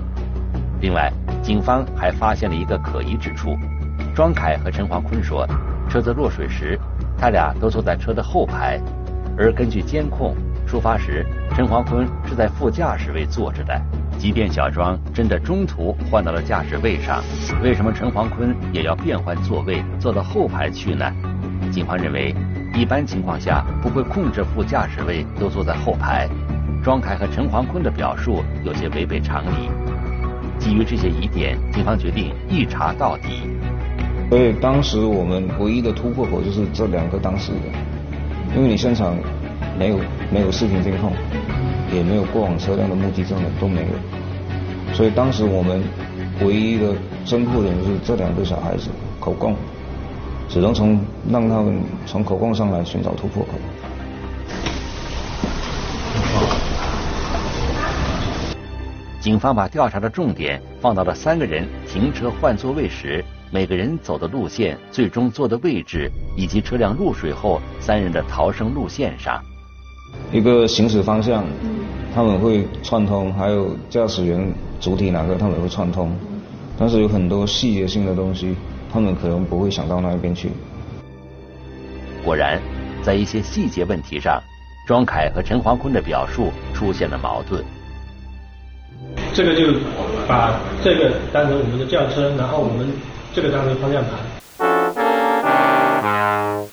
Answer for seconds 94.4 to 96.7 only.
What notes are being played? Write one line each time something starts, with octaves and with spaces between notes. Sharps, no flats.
F3 C#4 D4 E4 F#4 A4
A#3 C#4 D4 G4 A4 A#4
C3 D#3 A#3 C#4 D4 G4
G#2